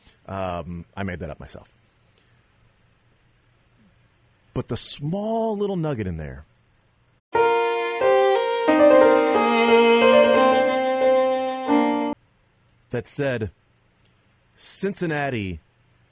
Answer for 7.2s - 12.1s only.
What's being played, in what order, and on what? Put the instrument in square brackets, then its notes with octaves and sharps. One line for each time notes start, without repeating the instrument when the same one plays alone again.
[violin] F4 [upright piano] A#4
[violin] G4 [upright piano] C5
[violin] A#4
[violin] C4 [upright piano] D#4
[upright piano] D5
C5
A#4
[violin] A#3 [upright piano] G#4
[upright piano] A#4
C5
D5
C5
[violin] C4 [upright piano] C5
[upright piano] C5
[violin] C4
[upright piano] C5
[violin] A#3 [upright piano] D4